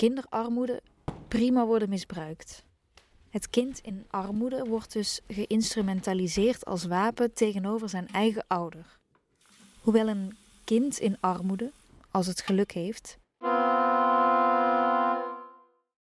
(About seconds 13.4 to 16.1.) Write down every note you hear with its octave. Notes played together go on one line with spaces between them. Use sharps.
B3 C4 F4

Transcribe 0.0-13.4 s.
kinderarmoede prima worden misbruikt. Het kind in armoede wordt dus geïnstrumentaliseerd als wapen tegenover zijn eigen ouder. Hoewel een kind in armoede als het geluk heeft,